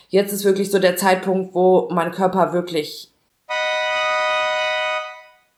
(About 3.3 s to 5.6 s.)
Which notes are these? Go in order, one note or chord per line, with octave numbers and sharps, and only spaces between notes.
D#5 F#5 B5 D#6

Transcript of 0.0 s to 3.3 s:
Jetzt ist wirklich so der Zeitpunkt, wo mein Körper wirklich